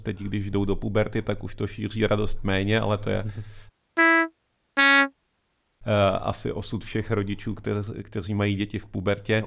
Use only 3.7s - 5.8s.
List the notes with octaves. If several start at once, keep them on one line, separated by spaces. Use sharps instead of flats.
E4
C#4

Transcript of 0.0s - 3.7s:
Teď, když jdou do puberty, tak už to šíří radost méně, ale to je uh,